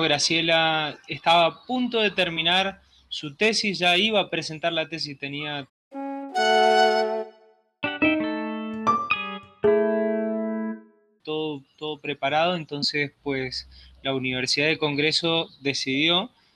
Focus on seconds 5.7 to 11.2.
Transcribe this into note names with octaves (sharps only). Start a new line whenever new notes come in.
C#4
A3 F#4 F#5
D4 G4 F#5
D#4 E5 G5
A3 A4
D6
G3 G#4 D#6
A3 E4 G#4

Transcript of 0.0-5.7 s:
Graciela estaba a punto de terminar su tesis, ya iba a presentar la tesis, tenía